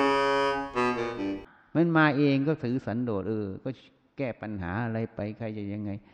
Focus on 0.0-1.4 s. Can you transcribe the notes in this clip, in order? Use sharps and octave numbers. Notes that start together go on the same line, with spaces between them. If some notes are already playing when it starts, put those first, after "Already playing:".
Already playing: C#3
B2
A#2
G2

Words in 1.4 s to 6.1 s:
มันมาเองก็ถือสันโดษเออ ก็แก้ปัญหาอะไรไปใครจะยังไง